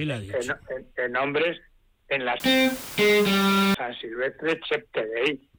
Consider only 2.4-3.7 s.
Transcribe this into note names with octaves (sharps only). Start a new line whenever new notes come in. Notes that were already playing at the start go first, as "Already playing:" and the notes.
C4
G#3
G3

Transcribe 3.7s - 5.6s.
San Silvestre, Cheptegei.